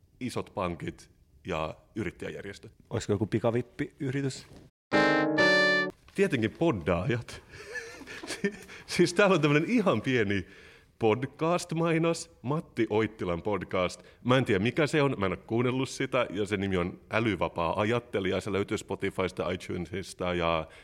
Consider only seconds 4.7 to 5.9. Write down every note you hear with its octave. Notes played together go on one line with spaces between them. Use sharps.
D3 D#3 G#3 C4
F#3 D4 D5